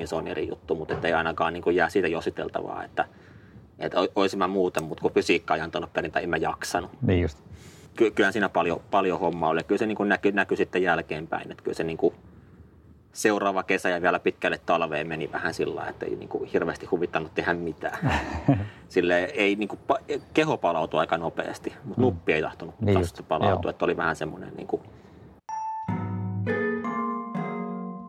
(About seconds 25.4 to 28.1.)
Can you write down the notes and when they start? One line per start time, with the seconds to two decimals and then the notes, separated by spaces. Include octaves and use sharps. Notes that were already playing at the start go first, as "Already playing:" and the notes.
25.49 A5
25.88 G#2 F#3 B3
26.47 A#3 G#4 A4 B4 A6
26.84 G#3 A#3 C6
27.35 F#3 A#3 G#4